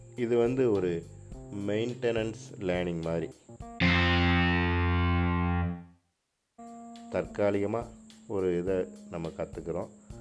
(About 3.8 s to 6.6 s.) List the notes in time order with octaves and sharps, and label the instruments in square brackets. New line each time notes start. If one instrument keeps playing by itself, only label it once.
[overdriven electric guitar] F2 C4